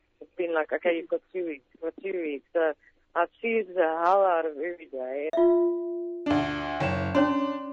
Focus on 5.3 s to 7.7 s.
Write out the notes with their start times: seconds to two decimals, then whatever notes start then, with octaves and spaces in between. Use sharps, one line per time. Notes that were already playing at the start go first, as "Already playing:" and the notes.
5.33 F4 E5
6.26 D2 D4
6.80 F#1 C#5 G5 E7
7.15 C#4 D4 C#5 C6